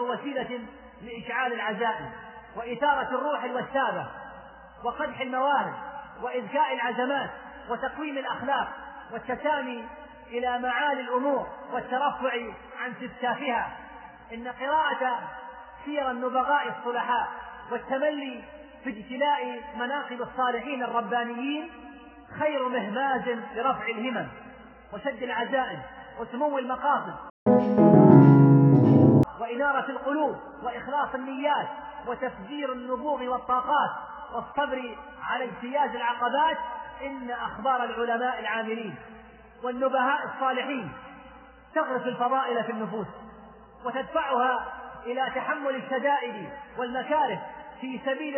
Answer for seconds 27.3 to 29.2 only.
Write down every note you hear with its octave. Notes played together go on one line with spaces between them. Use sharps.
G#3 B3
E3 G#3
D3 F#3
C#3 E3
B2 D3
A2 C#3
G#2 B2
A2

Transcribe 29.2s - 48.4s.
وإنارة القلوب وإخلاص النيات وتفجير النبوغ والطاقات والصبر على اجتياز العقبات. إن أخبار العلماء العاملين والنبهاء الصالحين تغرس الفضائل في النفوس وتدفعها إلى تحمل الشدائد والمكاره في سبيل